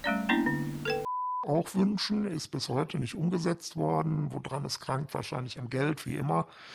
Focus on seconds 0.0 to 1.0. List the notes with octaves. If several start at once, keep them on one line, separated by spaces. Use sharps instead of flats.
G3 A3 C#4 D5
A#3 B3 C#4 D4 E4
D3
A4 B4 G5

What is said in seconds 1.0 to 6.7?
auch wünschen, ist bis heute nicht umgesetzt worden. Woran es krankt, wahrscheinlich am Geld, wie immer,